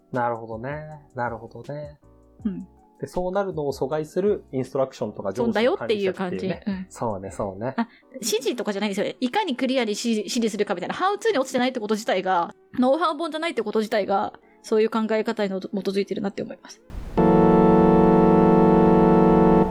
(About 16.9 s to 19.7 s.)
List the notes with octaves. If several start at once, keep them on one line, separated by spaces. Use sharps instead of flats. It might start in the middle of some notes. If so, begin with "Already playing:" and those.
E3 F#3 A#3 A4